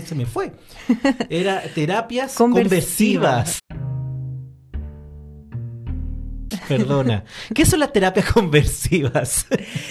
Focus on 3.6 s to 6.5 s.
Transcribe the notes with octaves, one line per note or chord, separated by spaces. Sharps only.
D#2 C3
D2
A#2
D#1 C4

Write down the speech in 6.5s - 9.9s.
conversivas. Perdona. ¿Qué son las terapias conversivas?